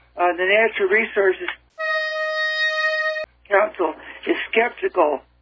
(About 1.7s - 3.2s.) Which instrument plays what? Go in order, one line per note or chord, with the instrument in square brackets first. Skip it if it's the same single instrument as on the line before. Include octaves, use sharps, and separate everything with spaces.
[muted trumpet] D#5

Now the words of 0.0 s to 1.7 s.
uh, the Natural Resources